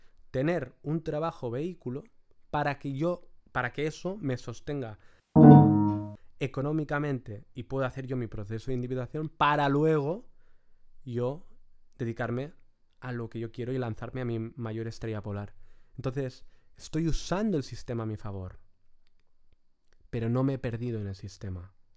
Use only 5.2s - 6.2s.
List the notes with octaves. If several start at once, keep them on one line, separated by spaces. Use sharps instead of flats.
D#3
D3
G#2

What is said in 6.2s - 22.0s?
económicamente y pueda hacer yo mi proceso de individuación para luego yo dedicarme a lo que yo quiero y lanzarme a mi mayor estrella polar. Entonces, estoy usando el sistema a mi favor. Pero no me he perdido en el sistema.